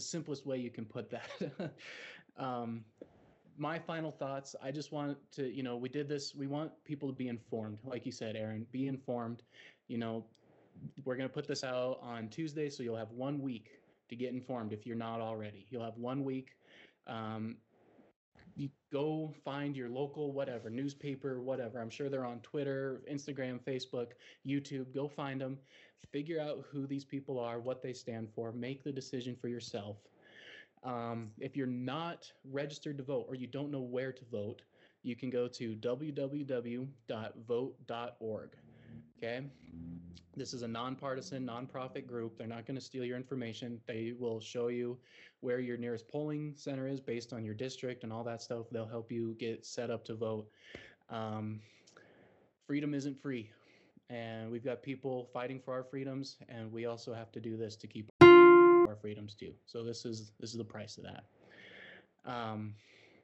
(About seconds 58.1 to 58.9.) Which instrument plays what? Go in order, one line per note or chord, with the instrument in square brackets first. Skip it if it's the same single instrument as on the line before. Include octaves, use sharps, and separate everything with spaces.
[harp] F4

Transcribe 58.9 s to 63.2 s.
our freedoms too. So this is this is the price of that. Um,